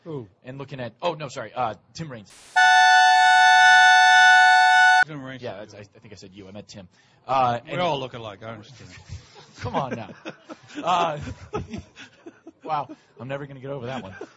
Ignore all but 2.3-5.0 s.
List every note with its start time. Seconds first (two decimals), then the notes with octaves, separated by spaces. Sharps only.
2.56 F#5 A5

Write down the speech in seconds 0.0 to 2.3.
Who? And looking at, oh no, sorry, uh, Tim Raines.